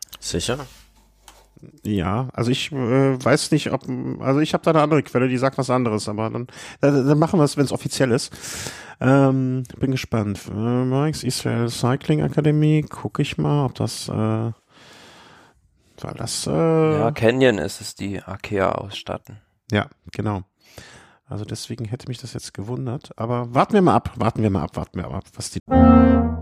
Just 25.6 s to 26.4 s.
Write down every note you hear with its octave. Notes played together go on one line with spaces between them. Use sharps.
E2 A#3 C4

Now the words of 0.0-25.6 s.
Sicher? Ja, also ich äh, weiß nicht, ob, also ich habe da eine andere Quelle, die sagt was anderes, aber dann, dann, dann machen wir es, wenn es offiziell ist. Ähm, bin gespannt. Äh, Mike's Israel Cycling Academy, gucke ich mal, ob das äh, war das? Äh, ja, Canyon ist es, die Akea ausstatten. Ja, genau. Also deswegen hätte mich das jetzt gewundert. Aber warten wir mal ab, warten wir mal ab, warten wir mal ab, was die